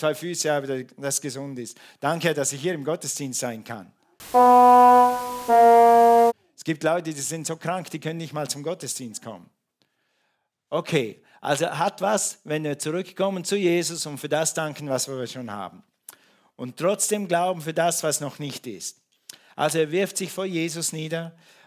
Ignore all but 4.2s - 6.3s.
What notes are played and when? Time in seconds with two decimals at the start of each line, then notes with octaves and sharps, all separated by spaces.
4.34 B3
5.49 A#3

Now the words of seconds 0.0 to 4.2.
zwei Füße habe, das gesund ist. Danke, Herr, dass ich hier im Gottesdienst sein kann.